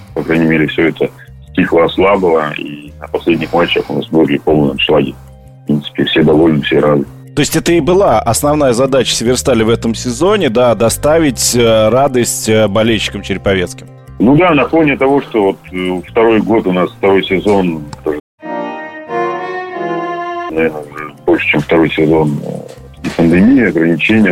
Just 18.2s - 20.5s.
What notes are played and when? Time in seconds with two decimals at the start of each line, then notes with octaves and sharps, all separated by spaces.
18.42 F3 A#3 D4 D#4 G4
19.07 D#3 F#3 A#3 F4
19.40 F#4
19.73 E3 G#3 C#4 F4 F#4